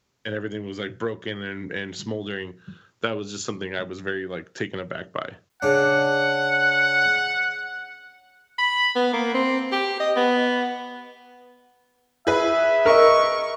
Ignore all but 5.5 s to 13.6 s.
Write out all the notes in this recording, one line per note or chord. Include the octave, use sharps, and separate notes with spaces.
C#3 D4 F#5
B5
B3
A#3
C4
G4
D#5
B3
G#4 B4 E5
A#4 D#5 C#6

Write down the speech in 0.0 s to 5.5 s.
and everything was like broken and and smoldering, that was just something I was very like taken aback by.